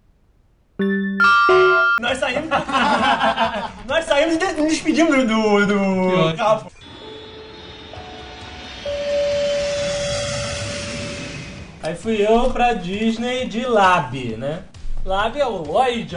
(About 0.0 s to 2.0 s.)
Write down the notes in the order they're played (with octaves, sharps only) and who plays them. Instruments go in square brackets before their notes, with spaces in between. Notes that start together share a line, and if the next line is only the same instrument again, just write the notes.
[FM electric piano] G3 A6
[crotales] D6 F6
[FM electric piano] F#4 E5 C6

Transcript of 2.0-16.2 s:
nós saímos. nós saímos e nos despedimos do, do, do carro. Aí fui eu pra Disney de Lab, né? Lab é o Lloyd